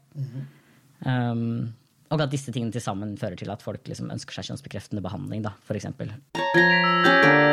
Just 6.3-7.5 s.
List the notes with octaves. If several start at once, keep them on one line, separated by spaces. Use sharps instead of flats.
C#5 A5 A#5
F3 A#5 G#6 A#6
B6 D7 F7
E6
C#4 G4 D6 G6
D3 A#3 D4 D7